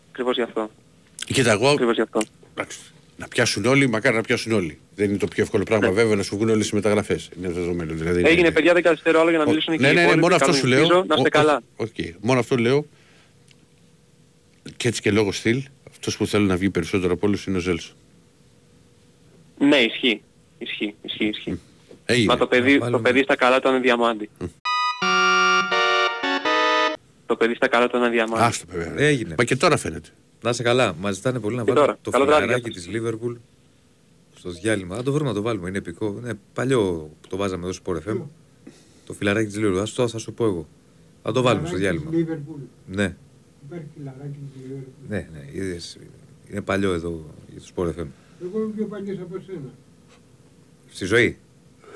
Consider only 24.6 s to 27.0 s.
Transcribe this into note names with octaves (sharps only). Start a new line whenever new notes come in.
B5 D#6
F#3 D6 F6
F#4 A#4 D5 F5
C#4 F#4 A5
D#4 A4 B4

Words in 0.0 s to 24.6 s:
Ακριβώς γι' αυτό. Κοίτα, εγώ Ακριβώς γι' αυτό. εντάξει, να πιάσουν όλοι, μακάρι να πιάσουν όλοι. Δεν είναι το πιο εύκολο πράγμα βέβαια να σου βγουν όλες οι μεταγραφές. Είναι δεδομένο. Δηλαδή, είναι- Έγινε παιδιά δεν καθυστερώ άλλο για να μιλήσουν και Ναι, οι ναι, ναι, υπόλοιποι. μόνο αυτό Καλώς σου λέω. ελπίζω, Να είστε Ο- καλά. Οκ, μόνο αυτό λέω. Και έτσι και λόγω στυλ, αυτός που θέλω να βγει περισσότερο από όλους είναι ο Ζέλσον. Ναι, ισχύει. Ισχύει, ισχύει, ισχύει. Έγινε. Μα το παιδί, Να το βάλουμε- παιδί στα καλά ήταν διαμάντι.